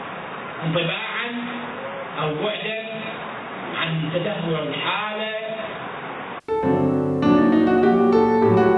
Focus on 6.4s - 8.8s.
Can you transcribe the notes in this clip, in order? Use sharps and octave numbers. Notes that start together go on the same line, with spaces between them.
A4
G2 D3 F#3 C4
A#2 F#3 D4
D#4
D#4
F#4
F#4
A#2 F#3 G4
A4
A2 F#3 G4
F#4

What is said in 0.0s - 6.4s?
انطباعا أو بعدا عن تدهور الحالة